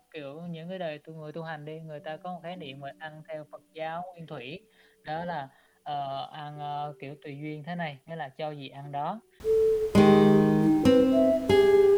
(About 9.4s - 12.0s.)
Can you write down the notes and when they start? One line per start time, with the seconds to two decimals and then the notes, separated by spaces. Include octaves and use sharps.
9.45 A4
9.95 D#3 G#3 G4
10.62 D#4
10.85 C4 B4
11.13 E5
11.49 G4 G#4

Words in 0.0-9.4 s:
kiểu những cái đời tu người tu hành đi. Người ta có một khái niệm mà ăn theo Phật giáo nguyên thủy. Đó là uh, ăn uh, kiểu tùy duyên thế này nghĩa là cho gì ăn đó